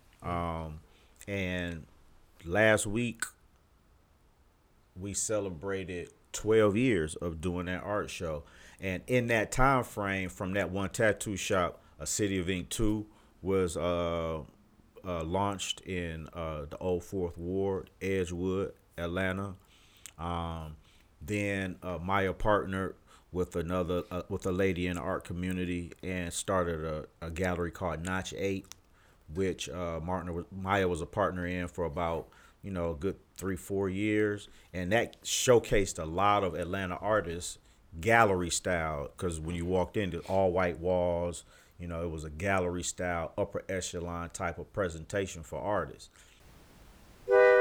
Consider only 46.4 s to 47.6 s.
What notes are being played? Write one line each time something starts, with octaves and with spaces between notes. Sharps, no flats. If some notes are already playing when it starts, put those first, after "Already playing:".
G4 B4 D#5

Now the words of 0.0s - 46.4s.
um, and last week we celebrated 12 years of doing that art show. And in that time frame from that one tattoo shop a city of ink 2 was uh, uh, launched in uh, the old fourth ward edgewood atlanta. Um, then uh, Miya partnered with another uh, with a lady in the art community and started a, a gallery called notch 8 which uh, Martin Miya was a partner in for about you know a good three four years, and that showcased a lot of Atlanta artists gallery style because when you walked in, all white walls, you know it was a gallery style upper echelon type of presentation for artists.